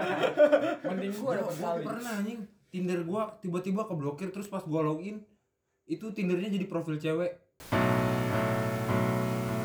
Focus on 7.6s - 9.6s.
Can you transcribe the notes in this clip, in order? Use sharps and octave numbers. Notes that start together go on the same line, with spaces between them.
B1 A2 F#3
B1 A2 F#3
B1 A2 F#3
A2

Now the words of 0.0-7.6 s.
Mending gua dapat kali. pernah anjing. Tinder gua tiba-tiba keblokir terus pas gua login itu Tindernya jadi profil cewek.